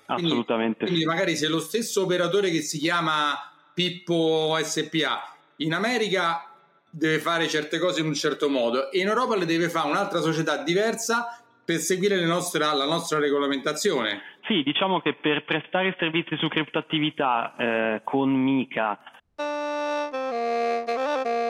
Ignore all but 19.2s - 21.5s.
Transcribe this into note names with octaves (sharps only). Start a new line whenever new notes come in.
D4
C4
A#3
A#3
C4
D4
C4
A#3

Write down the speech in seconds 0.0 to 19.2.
Quindi, Assolutamente. Quindi magari se lo stesso operatore che si chiama Pippo SPA in America deve fare certe cose in un certo modo e in Europa le deve fare un'altra società diversa per seguire nostre, la nostra regolamentazione. Sì, diciamo che per prestare servizi su criptoattività eh, con Mica